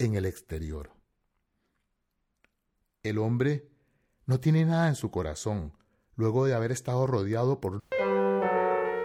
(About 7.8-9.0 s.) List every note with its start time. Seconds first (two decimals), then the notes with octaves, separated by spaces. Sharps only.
7.92 C5
7.98 G3 B4
8.41 F#3 A4
8.55 A#4
8.70 A4
8.85 A#4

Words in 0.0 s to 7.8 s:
en el exterior. El hombre no tiene nada en su corazón luego de haber estado rodeado por